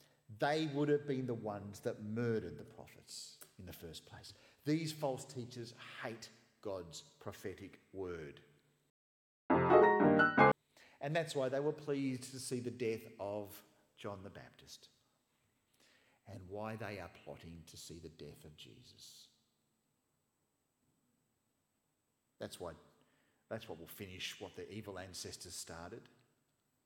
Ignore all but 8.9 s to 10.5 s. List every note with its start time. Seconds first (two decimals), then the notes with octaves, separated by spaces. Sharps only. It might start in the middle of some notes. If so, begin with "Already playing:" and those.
9.50 F2 C3
9.69 F4 F#4 G#4 A4 D#5
9.81 G#3 F#4 A#5 A#6
10.00 G2 D#3 A#3
10.19 E6 F#6
10.37 C#2 A4 C5 G#5 D6 C7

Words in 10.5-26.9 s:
And that's why they were pleased to see the death of John the Baptist and why they are plotting to see the death of Jesus. That's why that's what will finish what the evil ancestors started.